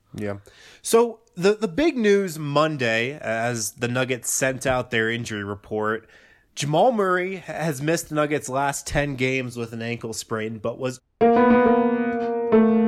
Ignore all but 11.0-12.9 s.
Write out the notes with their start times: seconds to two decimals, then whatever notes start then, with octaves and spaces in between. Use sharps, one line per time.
11.21 A#3
11.36 B3
11.50 B3
11.65 A#3
12.52 A3